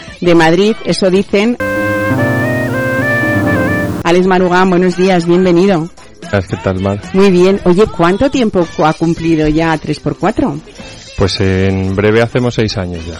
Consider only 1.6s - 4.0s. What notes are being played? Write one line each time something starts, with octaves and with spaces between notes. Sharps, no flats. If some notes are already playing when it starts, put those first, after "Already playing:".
Already playing: G2 C5
G#2
C3
A#2 D5
D#5
A#4
C5
C3 D5
A#2
G#2
G2
F2 D5
C5
D5